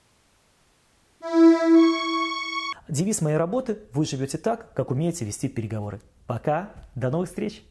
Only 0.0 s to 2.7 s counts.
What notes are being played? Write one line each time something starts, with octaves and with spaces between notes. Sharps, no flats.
E4
C#6